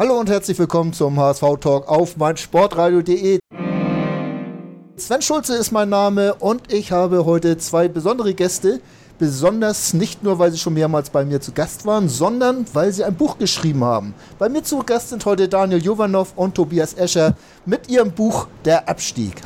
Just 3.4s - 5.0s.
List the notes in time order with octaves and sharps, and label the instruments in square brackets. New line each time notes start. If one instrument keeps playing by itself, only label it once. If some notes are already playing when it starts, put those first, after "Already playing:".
[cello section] D#3 F3 G3 B3 C4 D4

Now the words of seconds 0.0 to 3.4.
Hallo und herzlich willkommen zum HSV-Talk auf meinsportradio.de.